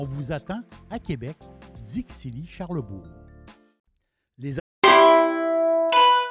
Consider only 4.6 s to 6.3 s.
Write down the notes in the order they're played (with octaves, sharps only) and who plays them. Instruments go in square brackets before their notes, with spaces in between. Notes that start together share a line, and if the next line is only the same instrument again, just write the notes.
[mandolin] E4 [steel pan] G4 C6
[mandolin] B4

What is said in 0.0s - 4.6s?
vous attend à Québec, Dixilly, Charlebourg. Les